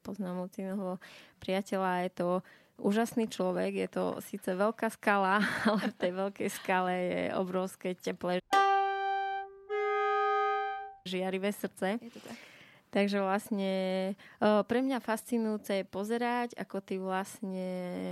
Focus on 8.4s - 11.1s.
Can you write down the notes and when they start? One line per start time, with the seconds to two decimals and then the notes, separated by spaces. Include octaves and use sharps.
8.53 G4 G5
9.70 G#4 G5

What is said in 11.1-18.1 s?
žiarivé srdce. Je to tak Takže vlastne pre mňa fascinujúce je pozerať, ako ty vlastne